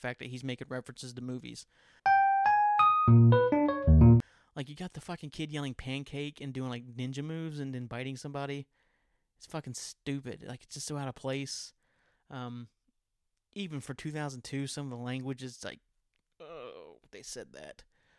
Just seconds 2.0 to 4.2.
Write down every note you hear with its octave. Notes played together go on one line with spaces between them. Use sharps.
G5
G#5
D#6
A#2
B4
D4
C#5
D#2
A#2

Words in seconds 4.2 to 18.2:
Like you got the fucking kid yelling pancake and doing like ninja moves and then biting somebody. It's fucking stupid. Like it's just so out of place. Um, even for 2002, some of the language is like, oh, they said that.